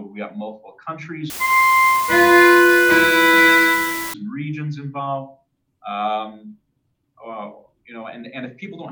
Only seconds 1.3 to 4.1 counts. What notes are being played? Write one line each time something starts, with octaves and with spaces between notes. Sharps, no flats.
C6
F4 B4
E4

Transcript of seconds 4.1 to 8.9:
and regions involved. Um, uh, you know, and, and if people don't